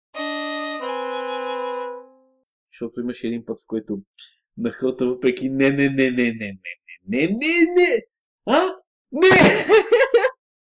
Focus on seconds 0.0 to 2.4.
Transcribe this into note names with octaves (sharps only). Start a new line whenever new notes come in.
D4 D#5
C4 B4 G#5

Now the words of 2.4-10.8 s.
Защото имаше един път, в който нахълта въпреки не, не, не, не, не, не, не, не, не, не, а? Не!